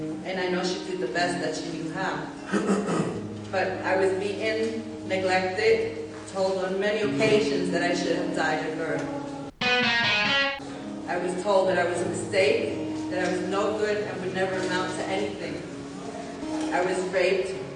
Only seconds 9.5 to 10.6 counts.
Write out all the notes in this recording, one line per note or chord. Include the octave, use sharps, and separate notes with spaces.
B3
A#3
G#3
C#4